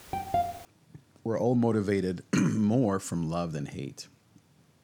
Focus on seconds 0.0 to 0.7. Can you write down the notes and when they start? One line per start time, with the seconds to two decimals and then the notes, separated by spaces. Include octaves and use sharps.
0.13 G5
0.34 F5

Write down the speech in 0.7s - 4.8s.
We're all motivated more from love than hate.